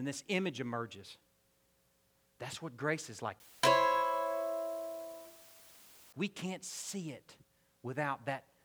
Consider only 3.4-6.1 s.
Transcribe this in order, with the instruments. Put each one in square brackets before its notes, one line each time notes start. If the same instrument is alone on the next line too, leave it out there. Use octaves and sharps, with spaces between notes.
[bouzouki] E4 C5 C#5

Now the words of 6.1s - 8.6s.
We can't see it without that